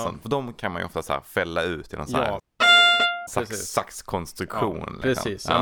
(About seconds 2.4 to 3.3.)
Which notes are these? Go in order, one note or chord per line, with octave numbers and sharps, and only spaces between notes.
F5